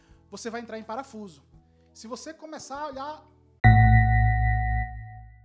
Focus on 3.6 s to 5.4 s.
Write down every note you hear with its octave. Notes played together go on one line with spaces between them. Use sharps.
A#1 A2 F#5 A#6 B6